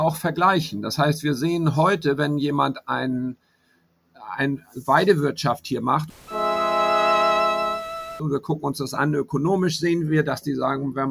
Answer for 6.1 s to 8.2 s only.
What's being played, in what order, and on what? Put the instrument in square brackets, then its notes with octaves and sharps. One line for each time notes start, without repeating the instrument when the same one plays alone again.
[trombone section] F2 G#3 [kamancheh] E5 E6